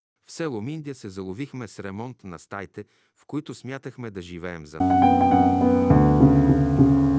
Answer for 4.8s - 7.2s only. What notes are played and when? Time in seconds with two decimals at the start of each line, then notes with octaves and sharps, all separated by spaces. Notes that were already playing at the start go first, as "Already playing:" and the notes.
Already playing: F#2 F#5
4.90 F#5
5.02 B3 G5
5.21 G5
5.31 F#2 F#5
5.61 B3
5.90 D2
6.20 C#3
6.49 C#3
6.78 C#3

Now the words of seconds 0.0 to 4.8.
В село Миндия се заловихме с ремонт на стаите, в които смятахме да живеем за